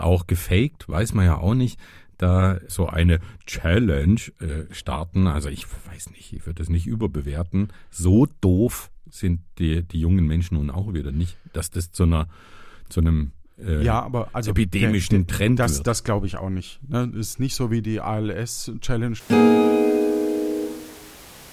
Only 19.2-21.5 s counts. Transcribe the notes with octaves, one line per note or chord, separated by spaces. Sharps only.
A#3 B3 D#4 G#4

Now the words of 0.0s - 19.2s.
auch gefaked, weiß man ja auch nicht, da so eine Challenge äh, starten. Also ich weiß nicht, ich würde das nicht überbewerten. So doof sind die, die jungen Menschen nun auch wieder nicht, dass das zu einer, zu einem äh, ja, aber also epidemischen Trend Das, wird. das glaube ich auch nicht. Ne? Das ist nicht so wie die ALS-Challenge